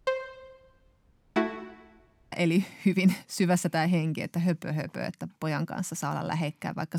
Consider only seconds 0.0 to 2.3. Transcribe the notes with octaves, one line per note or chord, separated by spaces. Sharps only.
C5
A3 E4 F#4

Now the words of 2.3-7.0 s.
eli hyvin syvässä tämä henki, että höpö höpö, että pojan kanssa saa olla lähekkää, vaikka